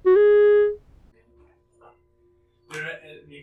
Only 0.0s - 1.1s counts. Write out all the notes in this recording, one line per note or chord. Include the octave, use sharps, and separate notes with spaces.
F#4
G#4